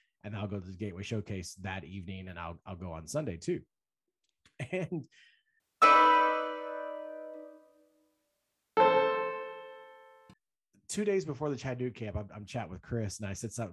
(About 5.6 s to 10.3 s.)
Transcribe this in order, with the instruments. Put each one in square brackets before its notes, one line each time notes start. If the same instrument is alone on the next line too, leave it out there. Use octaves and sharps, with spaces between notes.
[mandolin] D#4 B4 D5 E6
[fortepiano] A4 C5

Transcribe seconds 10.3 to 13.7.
two days before the Chattanooga camp, I'm, I'm chatting with Chris, and I said something